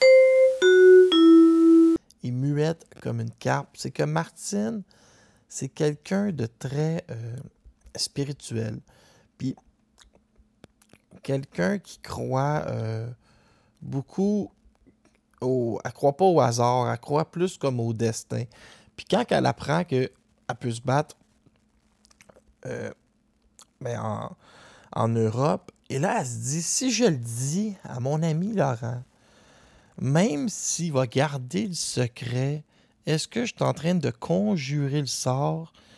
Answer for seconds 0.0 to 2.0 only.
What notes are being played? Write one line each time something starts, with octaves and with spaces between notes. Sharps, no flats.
C5
F#4
E4